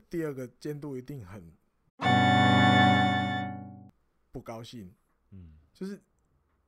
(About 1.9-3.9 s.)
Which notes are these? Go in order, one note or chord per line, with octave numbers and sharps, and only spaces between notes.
G2 B2 C#4 F#5 A6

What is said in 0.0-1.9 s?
第二个，监督一定很